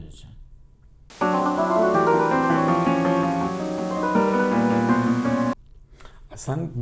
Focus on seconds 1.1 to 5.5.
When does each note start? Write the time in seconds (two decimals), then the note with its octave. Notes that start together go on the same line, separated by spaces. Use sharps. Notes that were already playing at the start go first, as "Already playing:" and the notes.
1.21 F#3 D4
1.33 C4
1.39 F#3
1.45 D4
1.57 F#3 E4
1.70 F4
1.76 A3
1.82 F#4
1.94 E3 G4
2.07 A#4
2.13 E3
2.19 B4
2.31 C4 C5
2.43 C5
2.50 E3
2.56 C#5
2.68 F3 C#5
2.86 C#4
3.05 F3 C#5
3.23 F3
3.41 F#3
3.60 D#4
3.78 F#3
3.91 C5
3.96 D#4
4.03 B4
4.15 G3 A#4
4.27 B4
4.33 B3
4.39 B4
4.51 A#2
4.70 A#2
4.88 B2 C5
5.07 B2
5.25 C#4 D5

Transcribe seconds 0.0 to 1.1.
جان